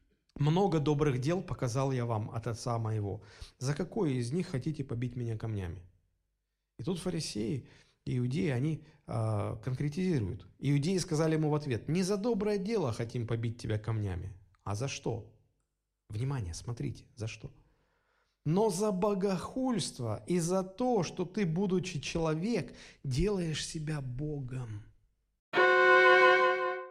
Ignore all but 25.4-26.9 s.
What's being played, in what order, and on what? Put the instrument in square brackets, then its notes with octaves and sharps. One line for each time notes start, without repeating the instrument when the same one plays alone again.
[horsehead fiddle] F#4 C5